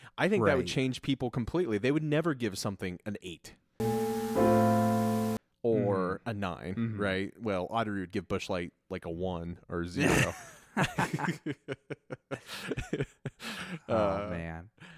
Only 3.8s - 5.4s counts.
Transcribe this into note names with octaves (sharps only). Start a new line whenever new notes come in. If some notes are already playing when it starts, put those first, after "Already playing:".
Already playing: A#2 A3
A2 A3 C4 F4